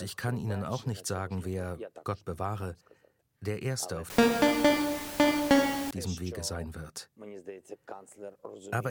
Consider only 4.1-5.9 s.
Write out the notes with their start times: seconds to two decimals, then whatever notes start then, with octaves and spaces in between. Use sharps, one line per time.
4.18 A#3
4.42 D4
4.65 D4
5.20 D4
5.51 C#4